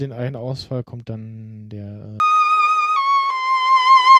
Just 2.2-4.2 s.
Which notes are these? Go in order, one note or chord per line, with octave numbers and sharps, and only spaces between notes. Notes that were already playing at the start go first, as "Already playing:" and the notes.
Already playing: D#6
C#6
C6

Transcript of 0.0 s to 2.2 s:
den einen Ausfall kommt dann der